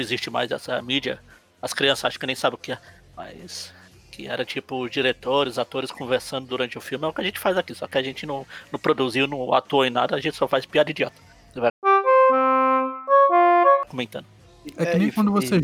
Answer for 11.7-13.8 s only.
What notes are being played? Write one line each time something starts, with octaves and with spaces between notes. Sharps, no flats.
G4
C5
C4
C#5
F4
C#5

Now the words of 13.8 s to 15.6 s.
comentando. É que nem e- quando você e-